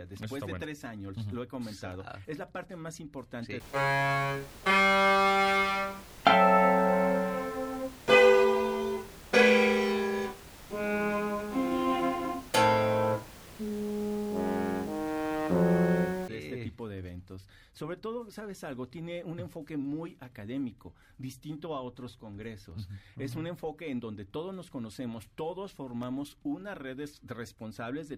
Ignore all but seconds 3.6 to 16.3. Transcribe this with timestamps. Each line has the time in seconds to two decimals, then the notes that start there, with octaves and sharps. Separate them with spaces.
3.73 C#3
4.66 G3
6.27 F#3 C4 A4 E5 F5 G5
8.08 A3 G4 B4
9.33 G3 G#3 B4
10.73 G#3
11.53 C4 F4
12.54 A2 D#3 C4
13.60 G#3
14.31 F#2
14.86 D#3
15.50 F2 F#3